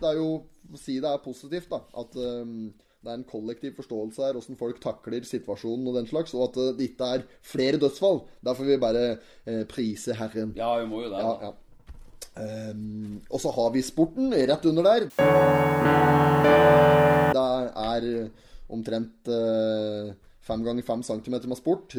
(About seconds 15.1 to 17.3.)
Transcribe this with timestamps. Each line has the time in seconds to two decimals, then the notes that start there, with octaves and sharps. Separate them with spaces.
15.19 E2 D3 C#5
15.81 E2 D3
16.44 E2 D3 D5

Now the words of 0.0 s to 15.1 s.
Det er jo Si det er positivt, da. At eh, det er en kollektiv forståelse her, åssen folk takler situasjonen og den slags. Og at eh, det ikke er flere dødsfall. Derfor vil vi bare eh, prise Herren. ja, vi må jo det. Ja, ja. um, og så har vi sporten rett under der.